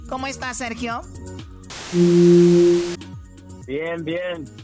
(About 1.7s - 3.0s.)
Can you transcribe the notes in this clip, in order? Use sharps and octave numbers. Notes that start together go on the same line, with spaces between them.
F3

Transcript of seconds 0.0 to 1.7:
¿Cómo estás, Sergio?